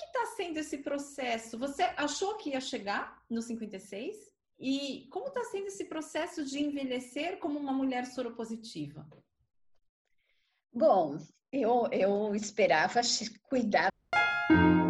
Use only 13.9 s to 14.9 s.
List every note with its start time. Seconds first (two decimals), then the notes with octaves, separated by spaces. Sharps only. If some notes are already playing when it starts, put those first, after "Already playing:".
14.13 F5 G#5
14.50 F2 D#4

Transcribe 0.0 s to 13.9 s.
está sendo esse processo? Você achou que ia chegar no 56? E como está sendo esse processo de envelhecer como uma mulher soropositiva? Bom, eu, eu esperava cuidar